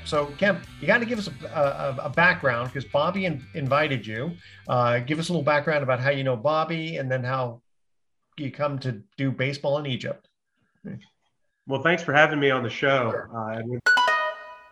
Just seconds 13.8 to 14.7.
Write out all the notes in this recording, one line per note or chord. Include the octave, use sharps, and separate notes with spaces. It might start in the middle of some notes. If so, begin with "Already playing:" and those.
F#6
B5
D#5